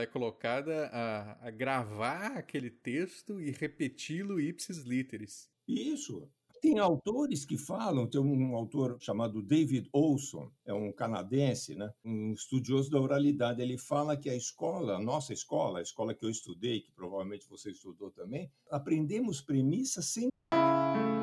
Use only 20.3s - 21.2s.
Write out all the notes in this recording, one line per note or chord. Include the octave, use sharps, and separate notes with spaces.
C#3 E4
A3